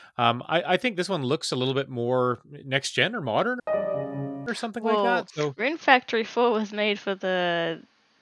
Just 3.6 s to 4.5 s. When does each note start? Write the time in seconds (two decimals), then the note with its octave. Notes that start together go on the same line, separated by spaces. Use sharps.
3.67 D#5
3.73 G3 D5
3.94 C#3
4.14 C#3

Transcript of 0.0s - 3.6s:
Um, I, I think this one looks a little bit more next gen or modern